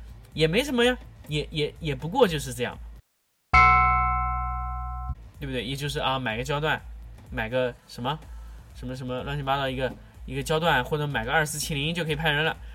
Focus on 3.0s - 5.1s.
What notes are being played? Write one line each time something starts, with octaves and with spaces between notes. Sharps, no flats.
B1 F#5 C6 E6 C7 C#7